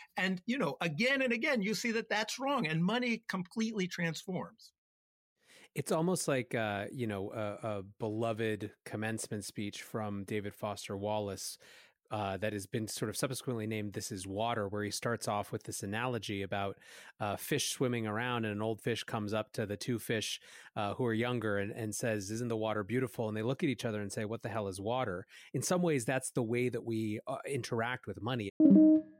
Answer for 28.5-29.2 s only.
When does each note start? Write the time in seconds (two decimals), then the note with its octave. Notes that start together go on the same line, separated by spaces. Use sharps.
28.60 D#4
28.65 C#4
28.70 G3
28.75 D#4